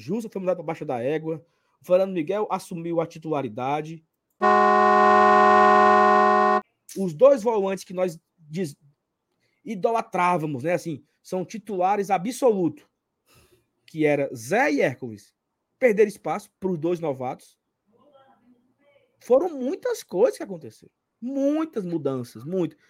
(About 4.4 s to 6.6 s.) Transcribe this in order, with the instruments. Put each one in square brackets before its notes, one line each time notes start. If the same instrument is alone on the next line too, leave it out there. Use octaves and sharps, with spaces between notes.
[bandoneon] G#3 F#4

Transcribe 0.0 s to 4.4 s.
Justa foi mudado para baixo da égua, o Fernando Miguel assumiu a titularidade.